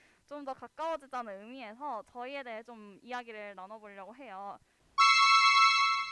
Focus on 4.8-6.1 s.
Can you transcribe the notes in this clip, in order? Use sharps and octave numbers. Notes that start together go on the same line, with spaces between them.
C#6 E6 C7